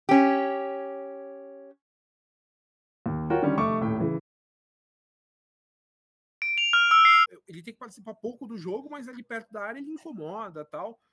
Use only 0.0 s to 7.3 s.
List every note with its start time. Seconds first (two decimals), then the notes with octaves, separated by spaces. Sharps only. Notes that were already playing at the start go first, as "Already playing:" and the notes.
0.09 C#4 G4
3.06 D#2
3.30 F4 F#4 A#4 C#5 G5
3.42 D3 D#3 G3 C#4
3.58 F1 A3 C#6 D6
3.81 D#1 A2 G4 G5
4.00 C#3 E3
6.42 D7
6.58 F7
6.73 F6
6.91 E6
7.05 C7